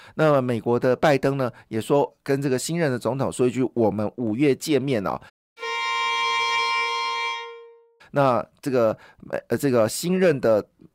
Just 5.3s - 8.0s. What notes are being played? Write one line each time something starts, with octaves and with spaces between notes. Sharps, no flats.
A#4 C6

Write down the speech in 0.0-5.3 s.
那么美国的拜登呢，也说跟这个新任的总统说一句，我们五月见面哦。